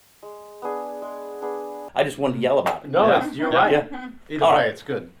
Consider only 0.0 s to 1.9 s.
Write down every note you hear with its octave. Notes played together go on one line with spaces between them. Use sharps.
G#3
B3 D4 G#4
G#3
B3 D4 G#4